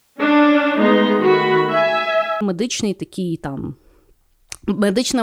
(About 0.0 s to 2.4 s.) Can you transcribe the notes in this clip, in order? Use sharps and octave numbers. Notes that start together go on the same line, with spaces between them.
C#4 D4
G#3 A3 B3 D#4 A#5 C6
D#3 A3 F#4 B5
E5 G#5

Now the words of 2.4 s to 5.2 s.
медичний такий там Медична